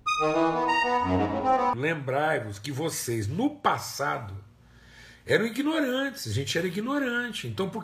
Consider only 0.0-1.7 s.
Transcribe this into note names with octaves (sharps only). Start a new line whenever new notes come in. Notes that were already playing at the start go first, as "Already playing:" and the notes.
D#6
D#3
E3
B3
A#5
B3
F#2
G#2
A2
C4
B3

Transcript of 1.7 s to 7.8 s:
lembrai-vos que vocês, no passado, eram ignorantes, a gente era ignorante. Então por